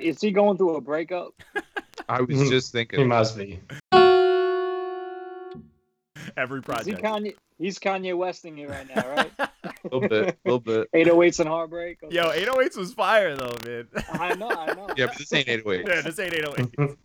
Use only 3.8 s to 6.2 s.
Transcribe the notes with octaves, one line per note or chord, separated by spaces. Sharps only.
F4 F#4